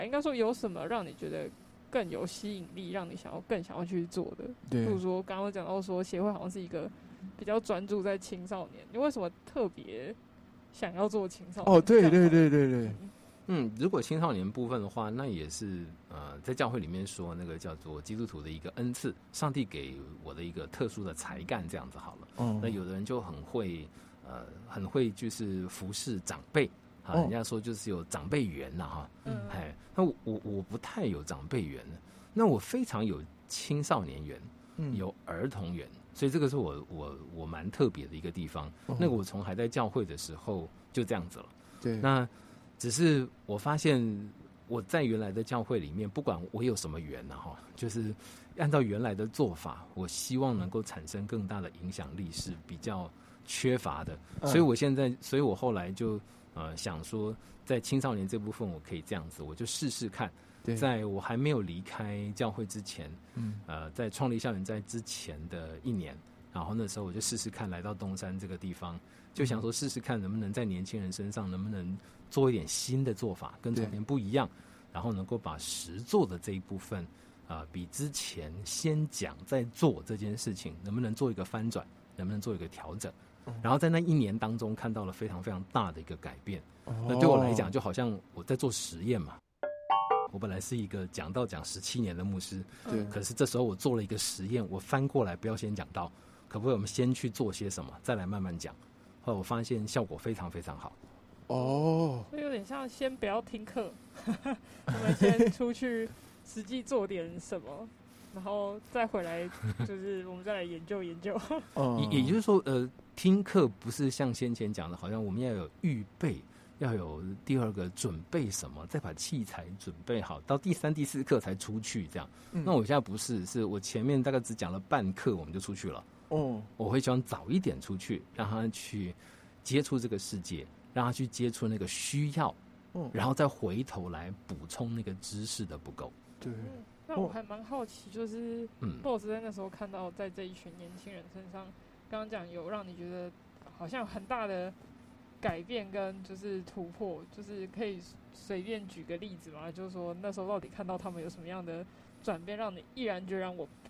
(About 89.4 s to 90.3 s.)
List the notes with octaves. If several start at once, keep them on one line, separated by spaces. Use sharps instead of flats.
D5
G5 A5 B5 C#6
A4 B4 G5 B5 D6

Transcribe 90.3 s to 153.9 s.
我本来是一个讲道讲十七年的牧师，对。可是这时候我做了一个实验，我翻过来不要先讲道，可不可以我们先去做些什么，再来慢慢讲？后来我发现效果非常非常好。哦，就有点像先不要听课，我们先出去实际做点什么，然后再回来，就是我们再来研究研究。也也就是说，呃。听课不是像先前讲的，好像我们要有预备，要有第二个准备什么，再把器材准备好，到第三、第四课才出去这样。那我现在不是，是我前面大概只讲了半课，我们就出去了。哦，我会希望早一点出去，让他去接触这个世界，让他去接触那个需要，嗯，然后再回头来补充那个知识的不够。对，那我还蛮好奇，就是嗯，boss 在那时候看到在这一群年轻人身上。刚刚讲有让你觉得好像很大的改变跟就是突破，就是可以随便举个例子嘛？就是说那时候到底看到他们有什么样的转变，让你毅然决然我